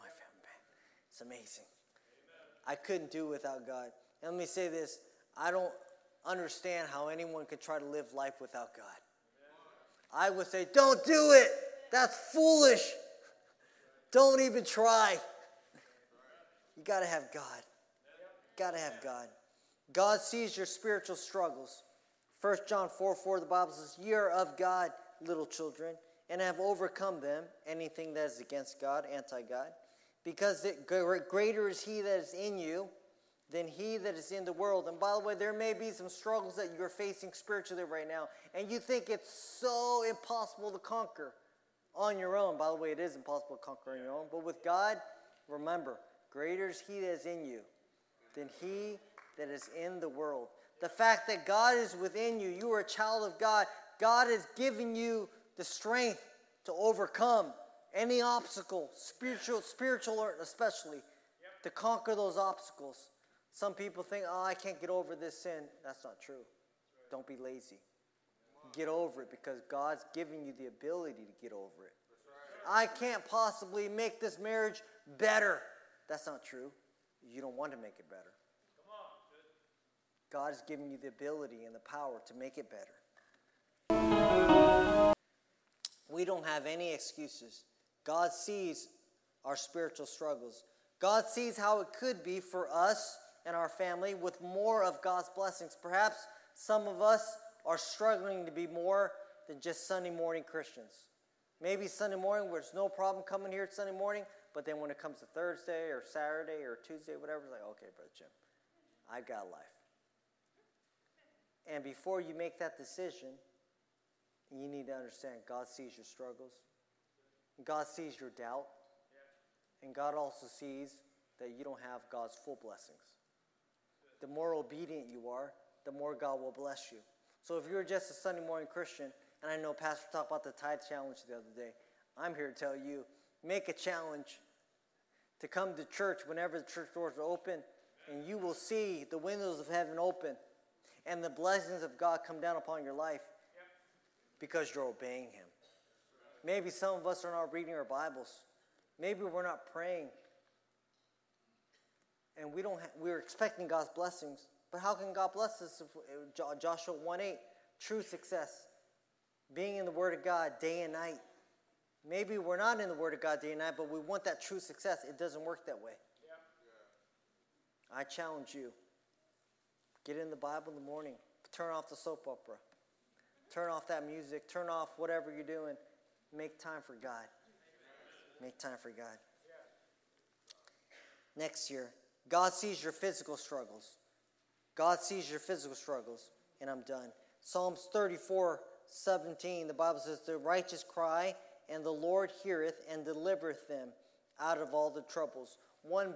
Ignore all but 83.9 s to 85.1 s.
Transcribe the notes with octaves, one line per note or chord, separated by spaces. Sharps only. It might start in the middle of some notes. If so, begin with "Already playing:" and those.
Already playing: A3 E4 A4
G#3 G#4
F#3 F#4
F#3 D#4 F#4
F#3 F#4
G#3 G#4